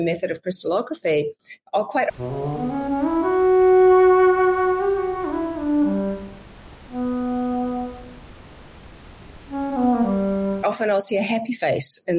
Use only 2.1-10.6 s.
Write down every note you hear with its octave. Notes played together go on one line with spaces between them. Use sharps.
B2
C#3
D3
B3
C#4
C#4
E4
F#4
G4
F#4
F#4
D4
E4
E4
D4
G3
B3
C#4
C#4
B3
A#3
G3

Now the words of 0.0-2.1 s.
method of crystallography, I'll quite